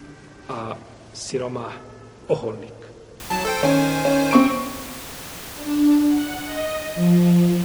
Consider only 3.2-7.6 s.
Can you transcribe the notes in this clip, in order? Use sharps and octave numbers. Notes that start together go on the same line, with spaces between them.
C2 F#3 A5
A4 C5 G5
D#3 C#4 C5 G#5
C#4
C4 C#6 D7
D4
F#5
D#5
F3